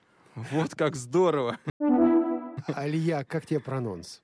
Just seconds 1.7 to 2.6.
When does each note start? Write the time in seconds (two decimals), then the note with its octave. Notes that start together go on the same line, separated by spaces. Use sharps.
1.80 D4
1.88 B3
1.97 E4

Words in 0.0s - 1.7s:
Вот как здорово!